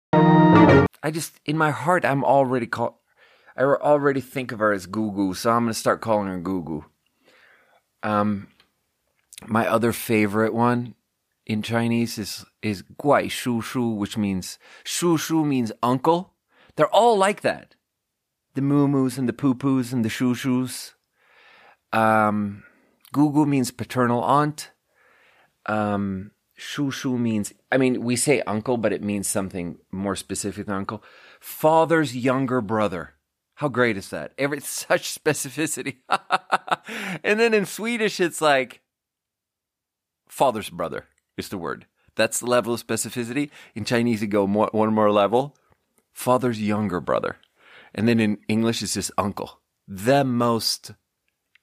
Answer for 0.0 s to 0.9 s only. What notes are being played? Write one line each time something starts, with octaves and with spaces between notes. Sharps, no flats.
D#3 F3 D#4 A#5
A2 D4
F#2 C#3 A#4